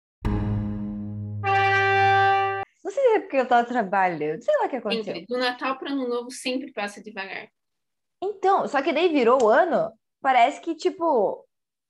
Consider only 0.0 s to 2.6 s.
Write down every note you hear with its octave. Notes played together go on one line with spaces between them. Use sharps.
G#2
G4 D5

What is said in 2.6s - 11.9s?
Não sei se é porque eu tava trabalhando, sei lá o que aconteceu. Sempre. Do Natal para Ano Novo sempre passa devagar. Então, só que daí virou o ano, parece que, tipo,